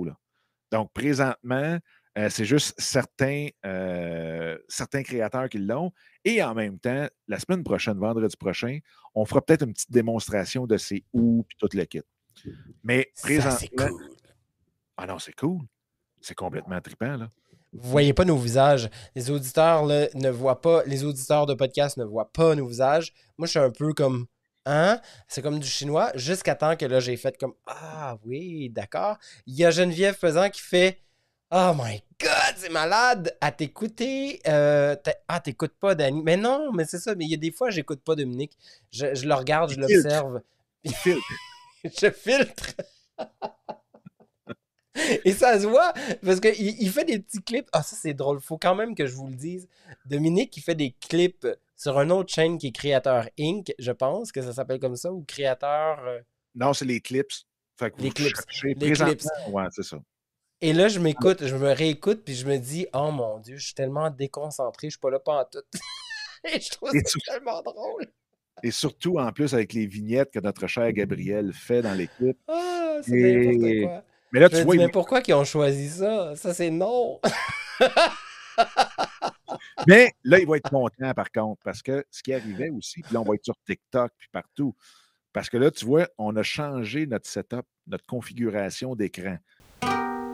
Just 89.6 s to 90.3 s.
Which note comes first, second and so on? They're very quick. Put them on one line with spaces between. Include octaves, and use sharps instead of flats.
B3 G4 A#4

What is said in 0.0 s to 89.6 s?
Là. Donc, présentement, euh, c'est juste certains, euh, certains créateurs qui l'ont. Et en même temps, la semaine prochaine, vendredi prochain, on fera peut-être une petite démonstration de c'est où puis tout le kit. Mais Ça, c'est présentement. cool. Ah non, c'est cool. C'est complètement trippant, là. Vous voyez pas nos visages. Les auditeurs là, ne voient pas, les auditeurs de podcast ne voient pas nos visages. Moi, je suis un peu comme hein? C'est comme du chinois, jusqu'à temps que là, j'ai fait comme Ah oui, d'accord. Il y a Geneviève Pesant qui fait Oh my god, c'est malade! À t'écouter. euh, ah, t'écoutes pas Danny. Mais non, mais c'est ça. Mais il y a des fois, j'écoute pas Dominique. Je, je le regarde, je l'observe. Il filtre. je filtre. Et ça se voit, parce qu'il il fait des petits clips. Ah, ça, c'est drôle. Faut quand même que je vous le dise. Dominique, il fait des clips sur une autre chaîne qui est Créateur Inc., je pense que ça s'appelle comme ça, ou Créateur. euh, Non, c'est les clips. Fait que Les vous clips. Les clips. Ouais, c'est ça. Et là, je m'écoute, je me réécoute, puis je me dis, oh mon Dieu, je suis tellement déconcentré, je suis pas là pas en tout. Et je trouve ça tellement drôle. Et surtout, en plus, avec les vignettes que notre cher Gabriel fait dans l'équipe. Ah, c'est Et- n'importe quoi. Mais là, tu vois, dis, il- mais pourquoi qu'ils ont choisi ça? Ça, c'est non. Mais là, il va être content, par contre, parce que ce qui arrivait aussi, puis là, on va être sur TikTok, puis partout. Parce que là, tu vois, on a changé notre setup, notre configuration d'écran.